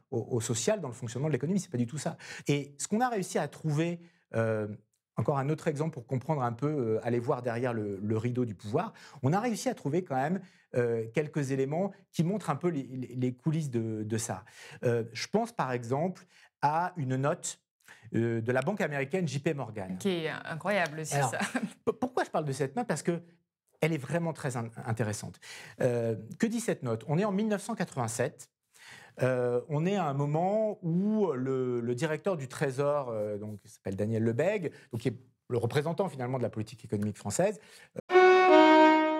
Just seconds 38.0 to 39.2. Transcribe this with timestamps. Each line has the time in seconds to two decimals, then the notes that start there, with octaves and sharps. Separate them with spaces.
38.11 F#4
38.50 D#4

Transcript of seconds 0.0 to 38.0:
au, au social dans le fonctionnement de l'économie, c'est pas du tout ça. Et ce qu'on a réussi à trouver euh, encore un autre exemple pour comprendre un peu, euh, aller voir derrière le, le rideau du pouvoir. On a réussi à trouver quand même quelques éléments qui montrent un peu les, coulisses de, de ça. Je pense par exemple à une note de la banque américaine JP Morgan. Qui est incroyable, c'est Alors, ça. Pourquoi je parle de cette note? Parce que elle est vraiment très in- intéressante. Euh, que dit cette note? On est en 1987. Euh, on est à un moment où le, directeur du Trésor, euh, donc, qui s'appelle Daniel Lebègue, donc, qui est le représentant finalement de la politique économique française,